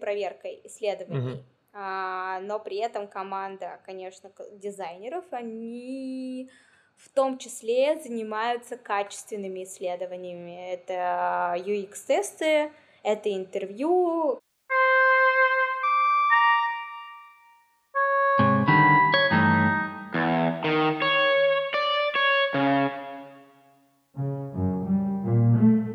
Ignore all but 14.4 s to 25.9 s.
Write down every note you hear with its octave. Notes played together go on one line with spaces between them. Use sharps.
C5
D6
A#5
C#5
G#2 C3
D3 D#3 G3 B5
C#5
G2 E3 A3 D#4
E2
D#3
C#5
D5
C#5
C#3
C#3
F#2
G3
A#2
A3